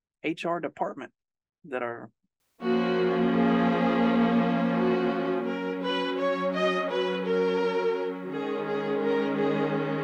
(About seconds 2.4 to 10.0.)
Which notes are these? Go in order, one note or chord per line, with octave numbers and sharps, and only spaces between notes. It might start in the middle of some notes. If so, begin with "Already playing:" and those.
F3 A#3 C#4 F#4
G#4
F#4
F#3 C#4 A#4
B4
C#5
D#5
B4
A#4
D#3 G#3 C#4 G#4
G#4
A#4
G#4